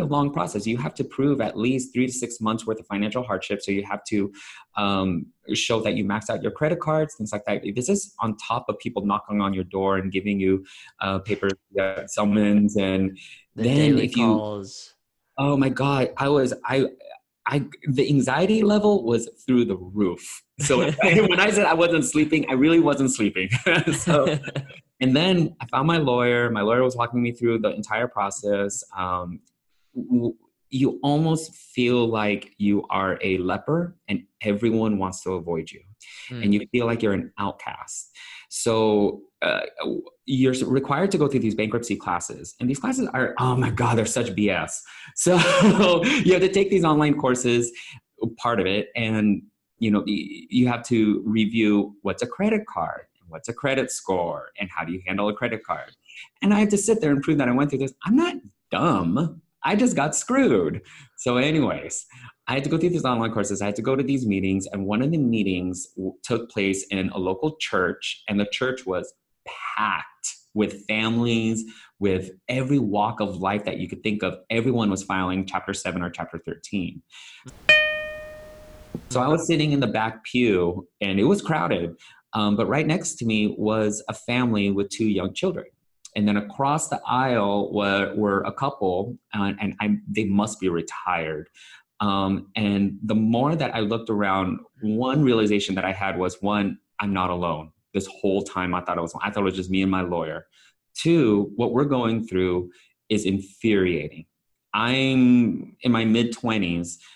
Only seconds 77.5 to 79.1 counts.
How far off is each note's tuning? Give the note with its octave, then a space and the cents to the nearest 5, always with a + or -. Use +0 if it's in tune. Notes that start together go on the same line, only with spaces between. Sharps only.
D#5 -25